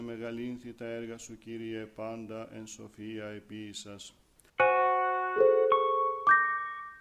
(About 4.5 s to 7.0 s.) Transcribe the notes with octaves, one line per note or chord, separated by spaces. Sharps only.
F#4 C5 F#5 G#5 D#7
G#4 A4 C5
C#6
D6 G6 A#6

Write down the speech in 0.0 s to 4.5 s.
μεγαλύνθη τα έργα σου Κύριε πάντα εν σοφία επίησας.